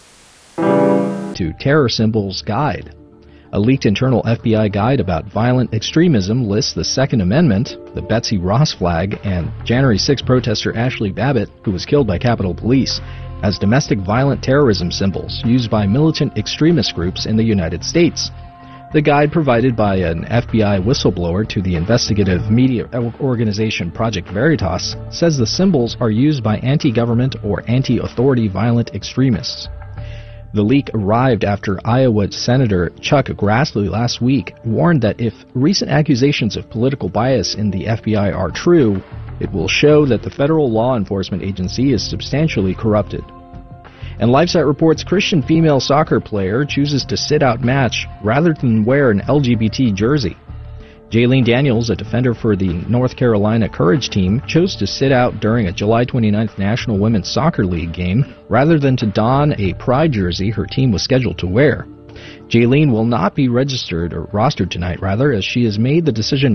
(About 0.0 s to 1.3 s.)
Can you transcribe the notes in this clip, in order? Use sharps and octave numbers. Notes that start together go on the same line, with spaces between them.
C#3 E3 G3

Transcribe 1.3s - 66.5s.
to terror symbols guide. A leaked internal FBI guide about violent extremism lists the Second Amendment, the Betsy Ross flag, and January 6 protester Ashli Babbitt, who was killed by Capitol Police, as domestic violent terrorism symbols used by militant extremist groups in the United States. The guide provided by an FBI whistleblower to the investigative media organization Project Veritas says the symbols are used by anti government or anti authority violent extremists. The leak arrived after Iowa Senator Chuck Grassley last week warned that if recent accusations of political bias in the FBI are true, it will show that the federal law enforcement agency is substantially corrupted. And LifeSite reports Christian female soccer player chooses to sit out match rather than wear an LGBT jersey. Jaelene Daniels, a defender for the North Carolina Courage team, chose to sit out during a July 29th National Women's Soccer League game rather than to don a pride jersey her team was scheduled to wear. Jaelene will not be registered or rostered tonight, rather, as she has made the decision